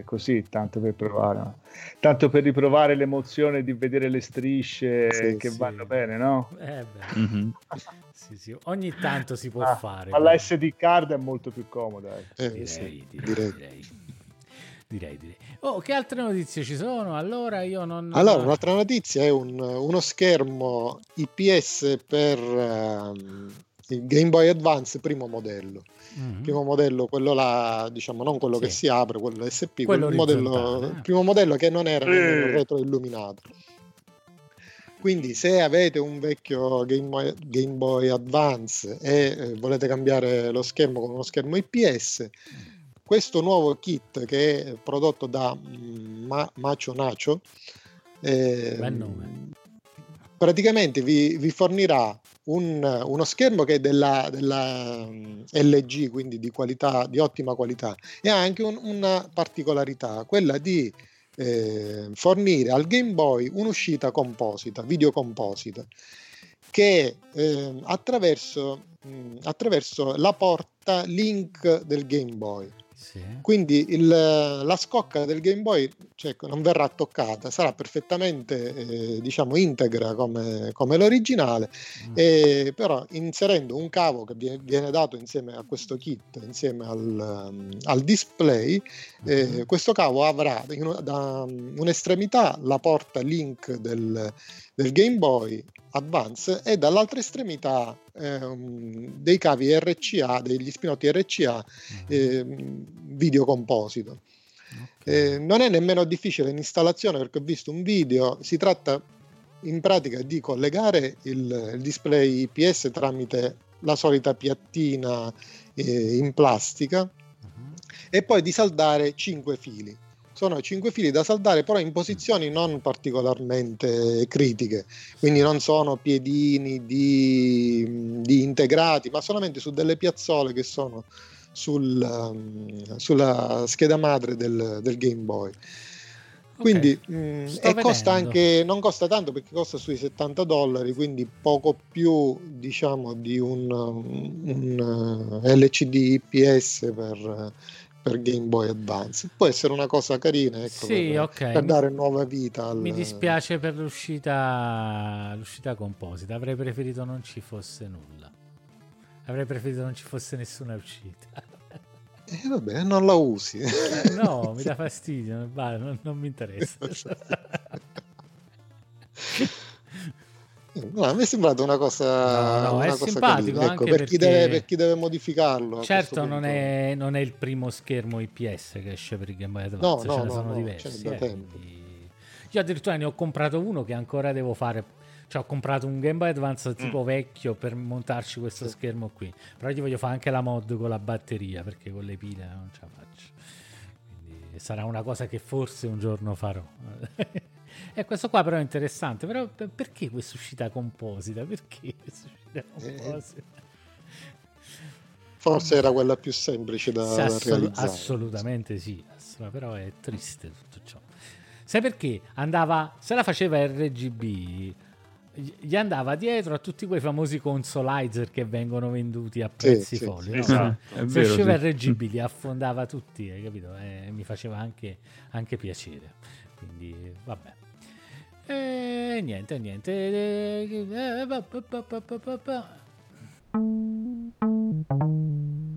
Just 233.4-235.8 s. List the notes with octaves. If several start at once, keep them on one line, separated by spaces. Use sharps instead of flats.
A3
B3
A#3
A3
D#3
C#3
D#3
D3
D#3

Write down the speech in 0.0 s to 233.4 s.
così, tanto per provare, no? tanto per riprovare l'emozione di vedere le strisce Sì, che sì. vanno bene, no? Eh, beh, Mhm. sì, sì. Ogni tanto si può Ah, fare. ma la SD card è molto più comoda. ecco. Eh, Direi, sì, direi, direi. direi. Direi, direi. Oh, che altre notizie ci sono? Allora io non... Allora, un'altra notizia è un- uno schermo IPS per ehm, il Game Boy Advance primo modello. Mhm. Primo modello, quello là, diciamo, non quello Sì. che si apre, quello SP, Quello quel modello, orizzontale, eh. il primo modello che non era Eh. retroilluminato. Quindi se avete un vecchio Game Boy, Game Boy Advance e eh, volete cambiare lo schermo con uno schermo IPS, questo nuovo kit che è prodotto da mm, Ma- Macho Nacho eh, Bel nome. Praticamente vi, vi fornirà un- uno schermo che è della, della, mm, LG, quindi di qualità, di ottima qualità, e ha anche un- una particolarità, quella di eh, fornire al Game Boy un'uscita composita, video composita, che eh, attraverso, mh, attraverso la porta link del Game Boy. Sì. Quindi il- la scocca del Game Boy cioè, non verrà toccata, sarà perfettamente eh, diciamo integra come, come l'originale, Mm. e però inserendo un cavo che viene, viene dato insieme a questo kit, insieme al, um, al display, eh, Mhm. questo cavo avrà da um, un'estremità la porta link del, del Game Boy Advance e dall'altra estremità ehm, dei cavi RCA, degli spinotti RCA Mhm. ehm, video composito. Eh, non è nemmeno difficile l'installazione perché ho visto un video, si tratta in pratica di collegare il, il display IPS tramite la solita piattina eh, in plastica Mhm. e poi di saldare 5 fili. Sono 5 fili da saldare però in posizioni non particolarmente critiche, quindi non sono piedini di, di integrati, ma solamente su delle piazzole che sono sul, um, sulla scheda madre del, del Game Boy. Quindi mh, sto e costa anche, non costa tanto perché costa sui 70 dollari, quindi poco più diciamo di un, un, eh, LCD IPS per, per Game Boy Advance. Può essere una cosa carina ecco, Sì, per, ok. per dare nuova vita al, Mi dispiace per l'uscita, l'uscita composita, avrei preferito non ci fosse nulla. Avrei preferito non ci fosse nessuna uscita. Eh, vabbè, non la usi. Eh, no, mi dà fastidio, non- non mi interessa. No, a me è sembrata una cosa, No, no, è una cosa simpatico carina, ecco, anche per, chi perché- deve, per chi deve modificarlo. certo, non è, non è il primo schermo IPS che esce per il Game Boy Advance, No, ce no, ne no, sono no, diversi. eh, quindi- Io addirittura ne ho comprato uno che ancora devo fare. Cioè, ho comprato un Game Boy Advance tipo vecchio per montarci questo Sì. schermo qui. Però gli voglio fare anche la mod con la batteria perché con le pile non ce la faccio. Quindi sarà una cosa che forse un giorno farò. e questo qua però è interessante. Però per- perché questa uscita composita? Perché questa uscita Eh, composita? Forse era quella più semplice da, Sì, da assolu- realizzare. assolutamente sì, però è triste tutto ciò. Sai perché? Andava, se la faceva RGB, gli- andava dietro a tutti quei famosi consolizer che vengono venduti a prezzi sì, folli. sì, no? esatto. È Se vero, usciva sì. RGB li affondava tutti, hai capito? E mi faceva anche, anche piacere. Quindi, vabbè. E niente, niente. pa.